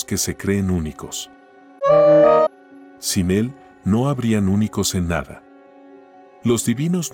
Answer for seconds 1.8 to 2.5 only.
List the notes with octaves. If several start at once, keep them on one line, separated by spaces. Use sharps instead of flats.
C#5
D#3 D5
D#3
A#3 D#5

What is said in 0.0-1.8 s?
que se creen únicos.